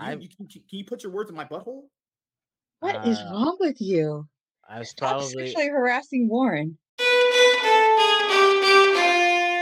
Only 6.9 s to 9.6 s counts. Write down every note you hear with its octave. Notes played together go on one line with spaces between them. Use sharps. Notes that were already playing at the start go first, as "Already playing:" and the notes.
B4
B4
A4
G#4
G4
G4
F4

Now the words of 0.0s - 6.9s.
You, you, can, can you put your words in my butthole? What uh, is wrong with you? I was Stop probably sexually harassing Warren.